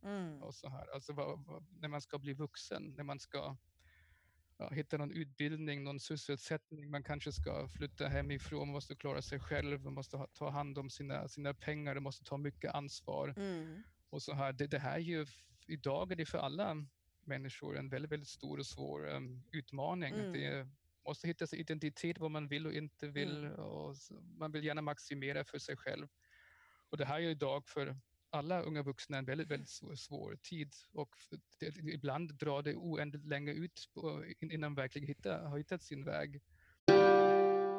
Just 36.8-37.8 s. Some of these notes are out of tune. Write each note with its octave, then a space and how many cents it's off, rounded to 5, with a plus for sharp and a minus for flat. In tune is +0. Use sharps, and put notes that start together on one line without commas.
G3 +0 F4 +35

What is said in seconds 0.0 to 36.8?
Mm. Och så här. Alltså vad, vad, när man ska bli vuxen, när man ska ja, hitta någon utbildning, någon sysselsättning, man kanske ska flytta hemifrån, man måste klara sig själv, man måste ha, ta hand om sina, sina pengar, man måste ta mycket ansvar. Mm. Och så här. Det, det här är ju, idag är det för alla människor en väldigt, väldigt stor och svår um, utmaning. Mm. Det måste hitta sin identitet, vad man vill och inte vill. Mm. Och man vill gärna maximera för sig själv. Och det här är idag för alla unga vuxna en väldigt, väldigt svår, svår tid och det, ibland drar det oändligt länge ut på, innan verkligen hittar, har hittat sin väg.